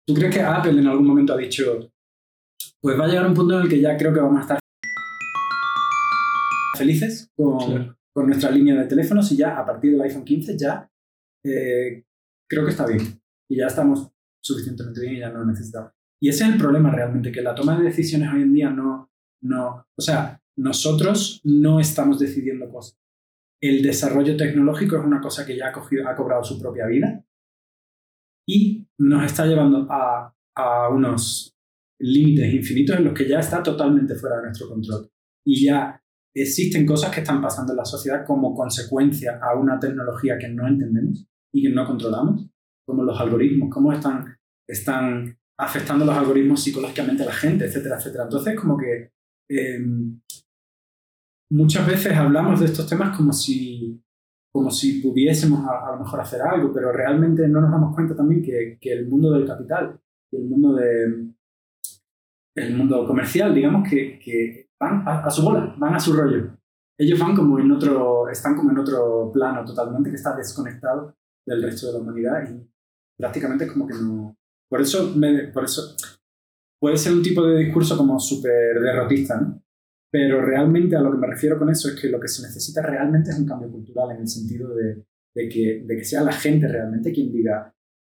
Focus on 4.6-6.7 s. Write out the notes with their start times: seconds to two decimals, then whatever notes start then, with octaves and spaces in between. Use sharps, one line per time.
4.84 B6
4.97 E6
5.21 D#7
5.35 C#6
5.51 F6
5.63 D6
5.76 D6
5.92 D7
6.12 F6
6.35 C#6
6.51 D#7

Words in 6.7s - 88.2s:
felices con, con nuestra línea de teléfonos y ya a partir del iPhone 15 ya eh, creo que está bien y ya estamos suficientemente bien y ya no lo necesitamos. Y ese es el problema realmente, que la toma de decisiones hoy en día no, no, o sea, nosotros no estamos decidiendo cosas. El desarrollo tecnológico es una cosa que ya ha, cogido, ha cobrado su propia vida y nos está llevando a, a unos límites infinitos en los que ya está totalmente fuera de nuestro control. Y ya existen cosas que están pasando en la sociedad como consecuencia a una tecnología que no entendemos y que no controlamos, como los algoritmos, cómo están, están afectando los algoritmos psicológicamente a la gente, etcétera, etcétera. Entonces, como que em, muchas veces hablamos de estos temas como si como si pudiésemos a, lo mejor hacer algo, pero realmente no nos damos cuenta también que, que el mundo del capital y el mundo, de, el mundo comercial, digamos, que, que van a, su bola, van a su rollo. Ellos van como en otro, están como en otro plano totalmente que está desconectado del resto de la humanidad y prácticamente como que no... Por eso, me, por eso puede ser un tipo de discurso como súper derrotista, ¿no? Pero realmente a lo que me refiero con eso es que lo que se necesita realmente es un cambio cultural en el sentido de, de, que, de que sea la gente realmente quien diga,